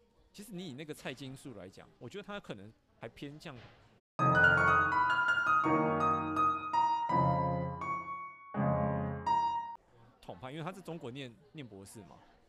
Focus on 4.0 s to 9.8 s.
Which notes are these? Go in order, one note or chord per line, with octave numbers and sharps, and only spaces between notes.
F1 F2 D#3 D#6
F#6
F6
C#6
D#6
B5
F6
F6
D#6
F#2 D#3 A#3 D#4 C#6
D#6
D#6
A#5
F2 C#3 F3 B5
C#6
F2 C#3 G#3
A#5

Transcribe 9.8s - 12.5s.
统派，因为他是中国念念博士嘛，